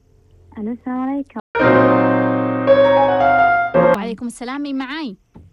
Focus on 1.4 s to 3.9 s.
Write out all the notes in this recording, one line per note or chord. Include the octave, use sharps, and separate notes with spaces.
A#4
A#2 F#3 C4 D#4 C5
C#5
A#5
G#5
F#5
F5
F5
F3 A#3 C#4 C5